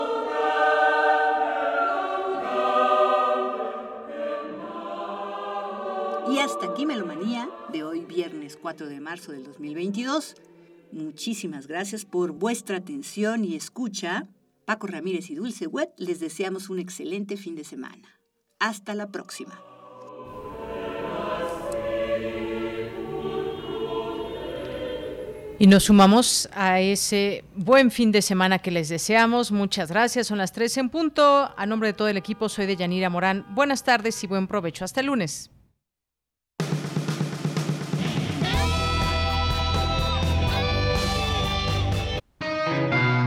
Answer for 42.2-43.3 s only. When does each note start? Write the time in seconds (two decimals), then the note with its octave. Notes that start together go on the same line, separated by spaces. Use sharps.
42.41 D#4 D#5
42.67 C#3 E3
42.92 B2 F5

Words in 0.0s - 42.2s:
Y hasta aquí de hoy viernes 4 de marzo del 2022. Muchísimas gracias por vuestra atención y escucha. Paco Ramírez y Dulce Wet les deseamos un excelente fin de semana. Hasta la próxima. Y nos sumamos a ese buen fin de semana que les deseamos. Muchas gracias. Son las 3 en punto. A nombre de todo el equipo, soy de Yanira Morán. Buenas tardes y buen provecho. Hasta el lunes.